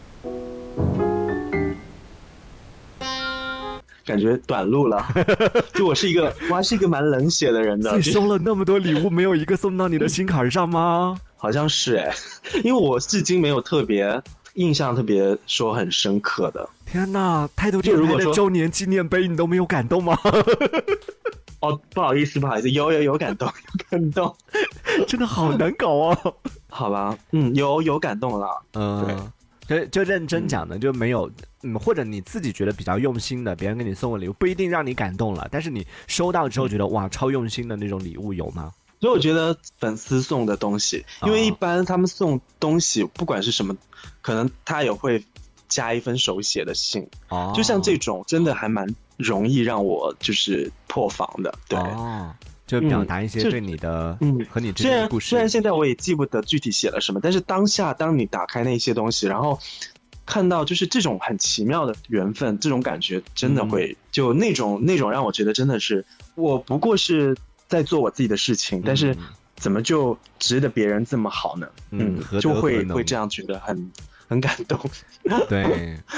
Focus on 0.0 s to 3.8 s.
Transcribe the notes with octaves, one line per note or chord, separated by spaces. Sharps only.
B3 E4 F#4
F#1 A#2 C#3 E3
G2 F4 G#4 F5
D4 F#4 A6
E1 A1 D4 G4 B6 C7
C4
F6
G#4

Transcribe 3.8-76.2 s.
感觉短路了。就我是一个，我还是一个蛮冷血的人的你，收了那么多礼物，没有一个送到你的心坎儿上吗？好像是哎，因为我至今没有特别印象特别说很深刻的。天呐，态度电台的就如果说周年纪念碑，你都没有感动吗？哦，不好意思，不好意思，有有有感动，有感动，真的好难搞哦。好吧，嗯，有有感动了。嗯，对就就认真讲的，就没有，嗯，或者你自己觉得比较用心的，别人给你送个礼物，不一定让你感动了，但是你收到之后觉得哇，超用心的那种礼物有吗？所以我觉得粉丝送的东西，因为一般他们送东西，不管是什么，可能他也会加一封手写的信，哦，就像这种，真的还蛮容易让我就是破防的。对，哦，就表达一些对你的，嗯和你之虽然间的故事。虽然现在我也记不得具体写了什么，但是当下当你打开那些东西，然后看到就是这种很奇妙的缘分，这种感觉真的会、嗯就那种那种让我觉得真的是我不过是在做我自己的事情，但是怎么就值得别人这么好呢？嗯就会会这样觉得很很感动。对，